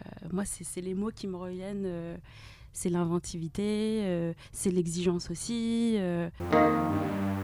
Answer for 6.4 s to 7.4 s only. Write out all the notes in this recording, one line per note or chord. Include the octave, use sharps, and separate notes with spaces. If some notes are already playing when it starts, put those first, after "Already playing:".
Already playing: F2
D#2 D#3 A#3
G2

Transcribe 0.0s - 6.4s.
moi, c'est les mots qui me reviennent. c'est l'inventivité, c'est l'exigence aussi,